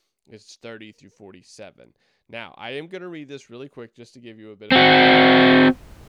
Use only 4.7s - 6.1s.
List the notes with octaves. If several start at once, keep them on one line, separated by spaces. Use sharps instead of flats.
C4 F#4